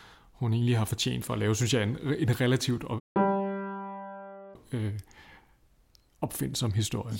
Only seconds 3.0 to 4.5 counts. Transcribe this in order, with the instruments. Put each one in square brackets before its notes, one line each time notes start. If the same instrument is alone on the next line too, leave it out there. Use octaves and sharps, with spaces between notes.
[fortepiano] G3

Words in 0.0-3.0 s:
hun egentlig har fortjent for at lave, synes jeg, en, en relativt